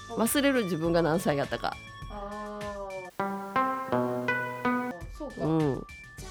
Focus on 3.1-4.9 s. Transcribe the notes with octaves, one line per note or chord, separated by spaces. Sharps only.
G3
C4
B2
B4
B3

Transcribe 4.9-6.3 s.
そうか。うん